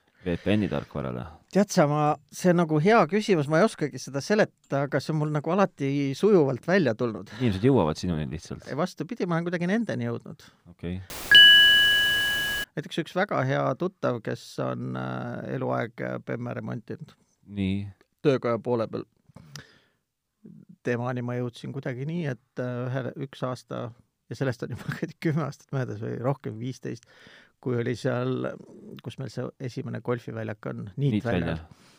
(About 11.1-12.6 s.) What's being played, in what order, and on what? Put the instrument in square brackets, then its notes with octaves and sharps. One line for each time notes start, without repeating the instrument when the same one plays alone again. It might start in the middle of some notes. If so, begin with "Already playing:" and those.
[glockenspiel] G#6 F#7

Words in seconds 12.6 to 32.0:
näiteks üks väga hea tuttav, kes on äh, eluaeg BEM-e remontinud. nii? töökoja poole peal. temani ma jõudsin kuidagi nii, et äh, ühe, üks aasta ja sellest on juba kümme aastat möödas või rohkem, viisteist, kui oli seal, kus meil see esimene golfiväljak on, Niitvälja.